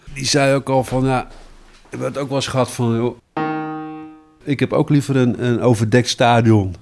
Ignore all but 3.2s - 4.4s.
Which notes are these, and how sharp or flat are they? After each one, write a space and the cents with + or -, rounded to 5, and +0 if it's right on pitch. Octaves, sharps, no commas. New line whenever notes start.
D#3 +0 D#4 +0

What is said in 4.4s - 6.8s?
ik heb ook liever een, een overdekt stadion.